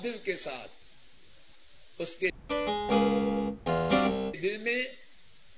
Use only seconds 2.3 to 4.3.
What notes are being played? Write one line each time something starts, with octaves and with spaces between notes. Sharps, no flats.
D4 B4
G#3
C#2 A#3 G#4 B4
E2 F4
F#3 G3 C4 D4 F4
C2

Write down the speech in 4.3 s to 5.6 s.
دل میں